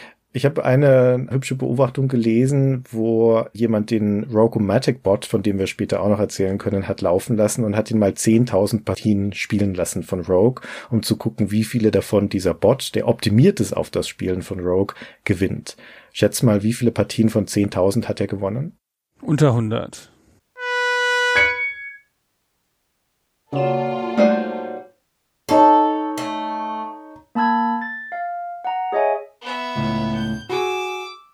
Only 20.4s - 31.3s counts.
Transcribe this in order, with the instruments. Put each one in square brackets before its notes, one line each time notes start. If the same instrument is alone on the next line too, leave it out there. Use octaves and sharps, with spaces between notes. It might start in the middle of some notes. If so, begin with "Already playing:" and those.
[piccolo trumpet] B4
[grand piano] G#6 C#7
[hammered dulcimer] A#2 F#3 [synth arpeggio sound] C#3 E7 [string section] A#3 F4 A4
[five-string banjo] G3 D#4 C5 [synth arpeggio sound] A3 D5 F#5
[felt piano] D#4 C#5 [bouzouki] A4
[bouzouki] A3
[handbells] A#3 A5 B5 E6 G#6
A6
F5
F#5 A#5
G#4 C#5 D#5 E5 G#5
[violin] B3 E5
[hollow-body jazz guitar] C#2 A2
[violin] G6
[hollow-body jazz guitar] F#4 G#4 [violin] D6 E6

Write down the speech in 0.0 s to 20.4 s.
Ich habe eine hübsche Beobachtung gelesen, wo jemand den Rogomatic Bot, von dem wir später auch noch erzählen können, hat laufen lassen und hat ihn mal 10.000 Partien spielen lassen von Rogue, um zu gucken, wie viele davon dieser Bot, der optimiert ist auf das Spielen von Rogue, gewinnt. Schätz mal, wie viele Partien von 10.000 hat er gewonnen? Unter 100.